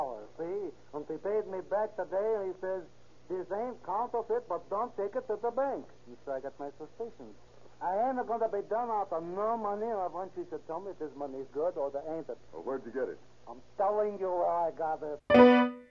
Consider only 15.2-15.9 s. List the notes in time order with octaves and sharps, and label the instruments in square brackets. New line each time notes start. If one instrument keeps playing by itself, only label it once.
[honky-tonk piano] D5
B3
B4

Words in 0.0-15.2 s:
see? And he paid me back today, and he says, this ain't counterfeit, but don't take it to the bank. And so I got my suspicions. I ain't going to be done out of no money. I want you to tell me if this money's good or there ain't it. Well, where'd you get it? I'm telling you where I got it.